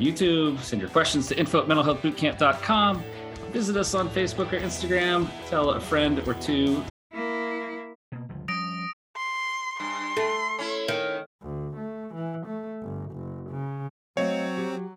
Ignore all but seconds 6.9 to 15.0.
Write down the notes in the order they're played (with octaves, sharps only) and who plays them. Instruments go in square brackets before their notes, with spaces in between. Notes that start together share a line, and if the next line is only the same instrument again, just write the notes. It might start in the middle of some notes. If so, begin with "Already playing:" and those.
[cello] A#3 E4
[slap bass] B2 A#3
G1 C#2 F3
[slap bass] F3 G3 C#4 [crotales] D#6 A#6 D7
[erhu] C6
[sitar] G2 [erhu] C6
[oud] A3
[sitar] C#4 E4
[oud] D#3
[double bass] D2
A3
E3
A3
G1
F#1
C#3
[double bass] F#3 [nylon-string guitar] A3 D#5 F5 [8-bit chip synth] C4 [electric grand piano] C#5
[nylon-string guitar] G4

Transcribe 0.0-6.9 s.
YouTube. Send your questions to info at mentalhealthbootcamp.com. Visit us on Facebook or Instagram. Tell a friend or two.